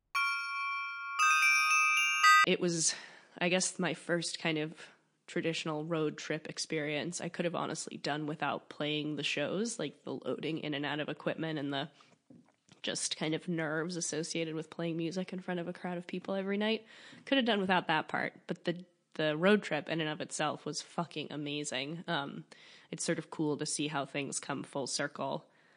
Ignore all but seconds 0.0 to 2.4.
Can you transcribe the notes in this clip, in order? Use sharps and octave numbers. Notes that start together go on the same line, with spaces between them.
C#6 F6 D7
D#6 G6 E7
D#7
D7
D#7
E7
F7
D#6 G6 B6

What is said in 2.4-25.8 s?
It was, I guess, my first kind of traditional road trip experience. I could have honestly done without playing the shows, like the loading in and out of equipment and the just kind of nerves associated with playing music in front of a crowd of people every night. Could have done without that part, but the the road trip in and of itself was fucking amazing. Um, it's sort of cool to see how things come full circle